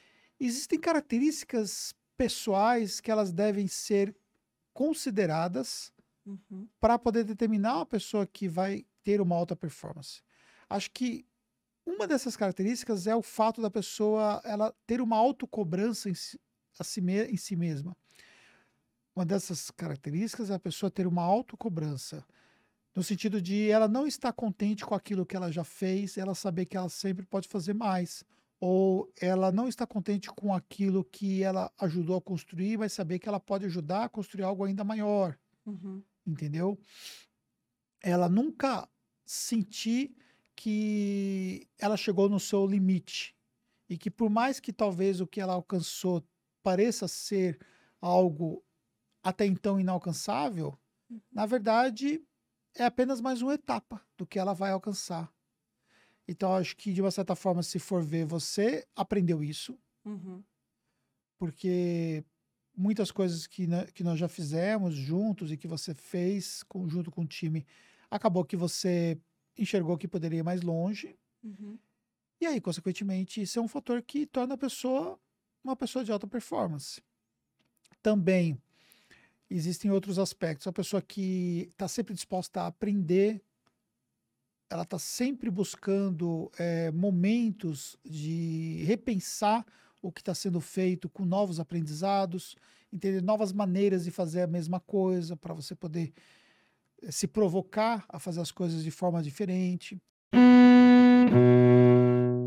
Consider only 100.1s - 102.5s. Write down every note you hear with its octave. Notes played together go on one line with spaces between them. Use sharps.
B3
B2